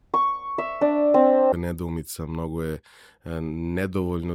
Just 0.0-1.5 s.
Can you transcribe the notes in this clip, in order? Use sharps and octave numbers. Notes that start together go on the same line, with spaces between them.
C#6
E5
D4
C4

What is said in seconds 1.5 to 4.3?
je nedoumica, mnogo je e, nedovoljno